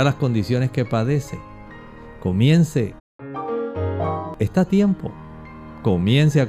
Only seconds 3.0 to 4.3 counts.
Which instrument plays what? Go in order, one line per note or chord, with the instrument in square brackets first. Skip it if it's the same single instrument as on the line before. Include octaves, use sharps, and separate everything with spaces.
[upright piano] C#3
[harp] D#4 A#4 [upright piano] G5 D6
[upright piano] A#3 C#4
[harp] F#2 [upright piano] C#4 D#4 G#4
[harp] E3 B5 [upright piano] D#5 G5 C#6